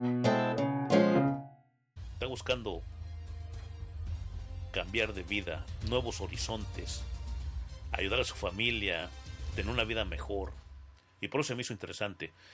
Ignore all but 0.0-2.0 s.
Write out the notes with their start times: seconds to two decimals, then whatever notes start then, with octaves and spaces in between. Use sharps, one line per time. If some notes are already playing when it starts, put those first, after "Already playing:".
Already playing: B2
0.24 G#3 C4 E4 A4
0.58 C#3
0.90 F3 G#3 C#4 F4
1.15 C#3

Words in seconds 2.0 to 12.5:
está buscando cambiar de vida, nuevos horizontes, ayudar a su familia, tener una vida mejor. Y por eso se me hizo interesante.